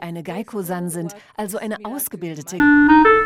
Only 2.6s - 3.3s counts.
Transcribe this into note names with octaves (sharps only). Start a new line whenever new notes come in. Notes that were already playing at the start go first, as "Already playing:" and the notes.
Already playing: D4
D#4
A4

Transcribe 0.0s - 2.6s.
eine Geiko-san sind, also eine ausgebildete